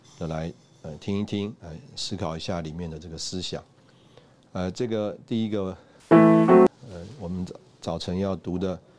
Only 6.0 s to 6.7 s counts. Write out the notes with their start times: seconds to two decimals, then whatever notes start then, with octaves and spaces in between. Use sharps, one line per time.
6.11 E3 A3 E4
6.48 F#3 A3 C4 F#4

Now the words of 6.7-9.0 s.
呃我们早早晨要读的